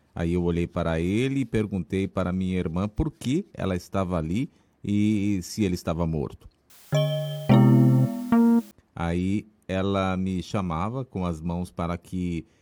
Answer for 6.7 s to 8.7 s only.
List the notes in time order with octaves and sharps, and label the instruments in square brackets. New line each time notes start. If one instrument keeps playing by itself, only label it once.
[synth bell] D3 D#5 G7
[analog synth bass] C3 [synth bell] G#3 B3 E4
[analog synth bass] A#3